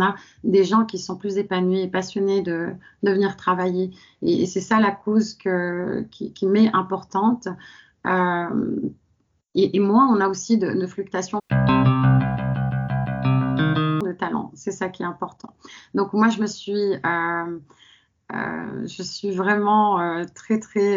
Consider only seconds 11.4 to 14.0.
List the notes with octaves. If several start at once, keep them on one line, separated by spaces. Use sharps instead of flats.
C2
C3
C3
C2
C2
C2
C2
C2
C2
C2
C3
C2
D#3
D#3